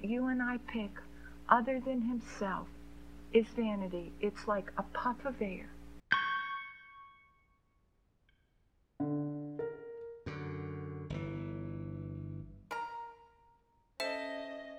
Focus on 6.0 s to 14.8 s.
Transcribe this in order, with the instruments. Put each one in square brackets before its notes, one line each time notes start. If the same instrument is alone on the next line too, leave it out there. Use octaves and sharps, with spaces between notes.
[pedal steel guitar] C#6 G6
[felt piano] D3
A#4
[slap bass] F#2 D3
G1 E3
[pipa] A#4 A#5
[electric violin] C#4 D#5 [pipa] A4 [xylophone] C5 E5 E7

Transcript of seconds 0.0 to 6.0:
you and I pick other than himself is vanity. It's like a puff of air.